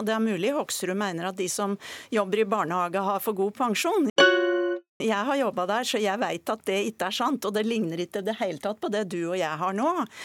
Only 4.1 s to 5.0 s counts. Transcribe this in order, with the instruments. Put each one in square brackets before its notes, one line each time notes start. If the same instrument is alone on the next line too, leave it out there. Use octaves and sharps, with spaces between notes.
[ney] F4 [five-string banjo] F#4 C#5 [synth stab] F#6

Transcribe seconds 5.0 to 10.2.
Jeg har jobba der, så jeg veit at det ikke er sant. Og det ligner ikke det hele tatt på det du og jeg har nå.